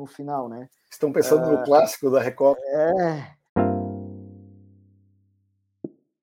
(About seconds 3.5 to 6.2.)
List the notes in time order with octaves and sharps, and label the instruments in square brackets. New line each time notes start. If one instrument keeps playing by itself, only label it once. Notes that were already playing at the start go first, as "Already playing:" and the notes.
[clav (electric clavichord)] G2 A#3 C4 F4 E5 F5